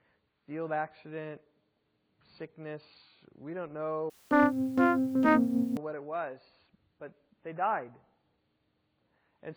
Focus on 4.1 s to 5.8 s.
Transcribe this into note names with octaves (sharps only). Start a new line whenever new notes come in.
C4 D4
C4 F4
C4
A#3 D#4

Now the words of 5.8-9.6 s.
what it was, they died. And